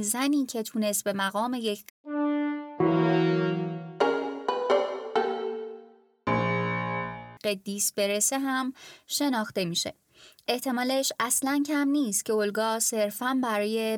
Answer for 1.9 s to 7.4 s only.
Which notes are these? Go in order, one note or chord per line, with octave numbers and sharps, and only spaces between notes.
D4
E3 F#3 A#3 F#4
C#4 G#4 A#4
B4
A4 C5 D5
A#3 G4 A4
A#1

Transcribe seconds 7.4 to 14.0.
قدیس برسه هم شناخته میشه. احتمالش اصلا کم نیست که اولگا صرفا برای